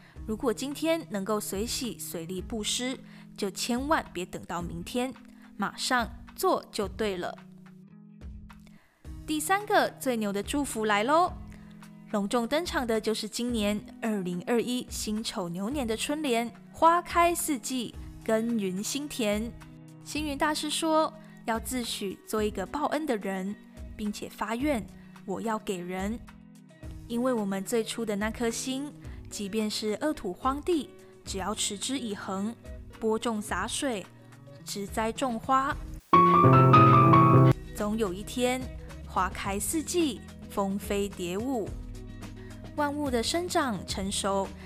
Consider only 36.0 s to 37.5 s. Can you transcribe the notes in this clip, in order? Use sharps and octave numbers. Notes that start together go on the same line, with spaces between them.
F3 C#6
D6
C3
E6
A2 D#6
D6
E3
C#6
C3